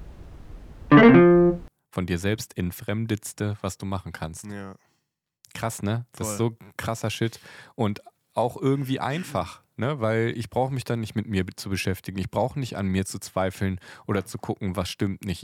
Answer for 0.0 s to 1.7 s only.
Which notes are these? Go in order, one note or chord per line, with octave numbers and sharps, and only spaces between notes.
D3
A3
A#3
C3
F3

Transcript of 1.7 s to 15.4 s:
von dir selbst entfremdetste, was du machen kannst. ja. Krass, ne? Das ist Voll. so krasser Shit. Und auch irgendwie einfach, ne? Weil ich brauche mich dann nicht mit mir zu beschäftigen. Ich brauche nicht an mir zu zweifeln oder zu gucken, was stimmt nicht.